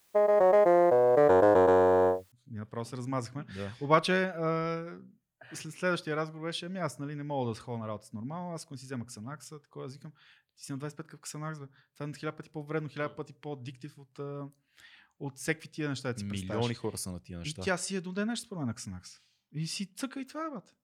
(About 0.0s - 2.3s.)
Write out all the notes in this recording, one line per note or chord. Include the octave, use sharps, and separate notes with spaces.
G#3
G#3
F#3
G#3
F3
B2
D3
F#2
G#2
F#2
F#2